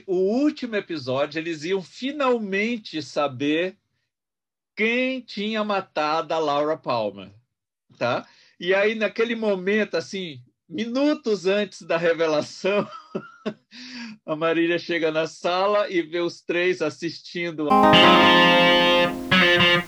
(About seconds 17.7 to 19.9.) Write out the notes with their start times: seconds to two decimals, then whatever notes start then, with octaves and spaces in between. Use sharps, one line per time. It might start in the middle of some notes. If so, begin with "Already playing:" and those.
Already playing: G#3 C4
17.83 D#4
17.93 F3
18.02 F#3 F4
18.15 F3
18.23 F4
19.32 F#3
19.41 F3
19.60 F3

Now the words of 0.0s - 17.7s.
o último episódio. Eles iam finalmente saber quem tinha matado a Laura Palmer, tá? E aí naquele momento, assim, minutos antes da revelação, a Marília chega na sala e vê os três assistindo